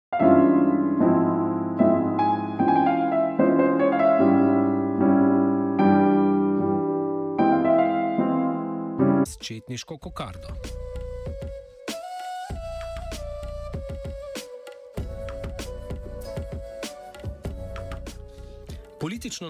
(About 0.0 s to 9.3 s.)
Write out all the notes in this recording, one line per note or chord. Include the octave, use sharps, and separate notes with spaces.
F5
G2 E3 G#3 C#4 F4 E5
G#2 F3 G#3 C4 E4
G#2 F3 G#3 C4 E4 E5
G#5
E3 G#3 C#4 F4 G5
G#5
G5
F5
E5
E3 G#3 C#4 F4 C5
C5
C#5
F5
E5
G#2 G3 C#4 E4
G#2 G3 C#4 E4
G2 E3 G3 G5
G2 E3 G3
E3 G#3 C4 E4 G5
F5
E5
F5
E3 G#3 C4 E4
C#3 G3 C#4 E4